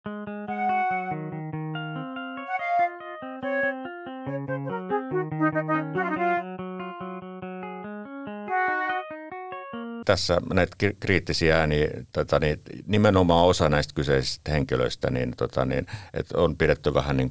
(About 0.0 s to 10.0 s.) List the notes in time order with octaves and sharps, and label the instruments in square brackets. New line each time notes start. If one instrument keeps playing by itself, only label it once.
[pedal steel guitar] G#3
G#3
[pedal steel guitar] G#3 [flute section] F#5
[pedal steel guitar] F#4
F#3
D#3
D#3
D#3
F5
C4
F5
C#5
[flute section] F#5
[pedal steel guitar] D#5 [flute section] F5
[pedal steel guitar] F4
D#5
C4
[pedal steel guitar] C4 [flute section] C#5
[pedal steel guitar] C4
F4
C4
[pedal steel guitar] C#3 [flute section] C#5
[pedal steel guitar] C#3 [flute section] C5
[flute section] C5
[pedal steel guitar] F#3 [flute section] A#4
[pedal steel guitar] C4 [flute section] G#4
[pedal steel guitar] D#3 [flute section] F#4
[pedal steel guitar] D#3
[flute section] D#4
[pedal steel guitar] D#3 [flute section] D#4
[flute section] D#4
[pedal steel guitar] C#4
[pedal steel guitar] F#3 [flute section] F#4
[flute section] F4
D#4
[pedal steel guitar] F#3 [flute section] F4
[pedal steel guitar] F#3
F#3
F4
F#3
F#3
F#3
G#4
G#3
C#4
G#3
[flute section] F#4 [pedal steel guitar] G#4
[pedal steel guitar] D#4
D#5
D#4
F#4
C#5
A#3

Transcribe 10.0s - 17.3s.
tässä näitä kriittisiä ääniä, tota, niin nimenomaan osa näistä kyseisistä henkilöistä, niin, tota, niin että on pidetty vähän niin